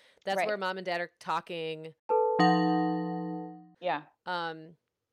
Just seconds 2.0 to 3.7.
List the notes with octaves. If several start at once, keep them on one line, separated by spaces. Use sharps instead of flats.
A4 B4 A5
F3 D#4 F#5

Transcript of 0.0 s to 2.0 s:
That's right. where mom and dad are talking.